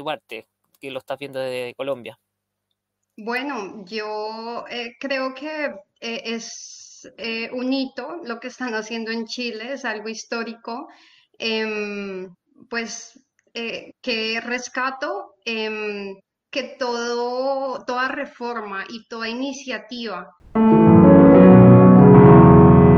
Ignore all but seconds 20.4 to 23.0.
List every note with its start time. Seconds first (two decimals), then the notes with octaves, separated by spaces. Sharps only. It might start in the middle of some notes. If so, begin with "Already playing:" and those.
20.55 A3
20.72 E3
20.87 F#2
21.03 C#4
21.19 B3
21.34 F#3
21.51 B2
21.66 B2
21.82 F#3
21.98 C#3
22.14 E2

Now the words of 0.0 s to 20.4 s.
parte, que lo estás viendo desde Colombia. Bueno, yo eh, creo que eh, es eh, un hito lo que están haciendo en Chile, es algo histórico, em, pues que rescato em, que todo, toda reforma y toda iniciativa